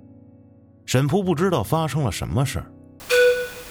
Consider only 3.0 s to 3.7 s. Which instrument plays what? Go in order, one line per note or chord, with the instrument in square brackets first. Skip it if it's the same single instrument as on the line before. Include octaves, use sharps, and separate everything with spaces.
[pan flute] B4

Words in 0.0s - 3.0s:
沈璞不知道发生了什么事儿，